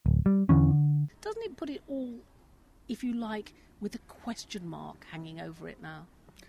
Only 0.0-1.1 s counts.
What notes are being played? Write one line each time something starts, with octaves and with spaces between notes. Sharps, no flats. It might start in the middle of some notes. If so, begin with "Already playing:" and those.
D1
G3
E2 D3 E3 C#4
D3